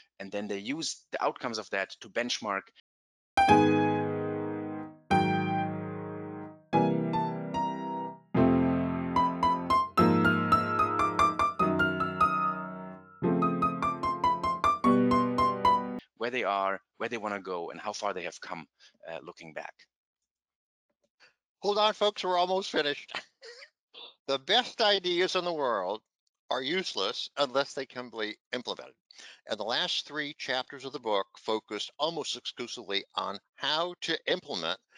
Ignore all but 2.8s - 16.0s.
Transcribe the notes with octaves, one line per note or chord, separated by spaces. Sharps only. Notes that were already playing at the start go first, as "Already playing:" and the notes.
G5
G#2 D#3 G#3 B3 G#5
G#2 D#3 F#3 G5
C3 E3 G3 A#3 G#5
A5
A#5
F2 C3 F3 A3 C4
B5
B5
C6
G#2 F3 A#3 E6
F6
E6
D#6
D6
D6
D6
F#2 D#3 F#3 D#6
F6
E6
D#6
C#3 F3 A3 C4
D#6
D#6
D6
C6
B5
C6
D6
B2 G3 B3 C#6
C6
C6
B5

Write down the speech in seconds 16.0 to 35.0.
where they are, where they want to go, and how far they have come uh, looking back. Hold on, folks, we're almost finished. the best ideas in the world are useless unless they can be implemented. And the last three chapters of the book focused almost exclusively on how to implement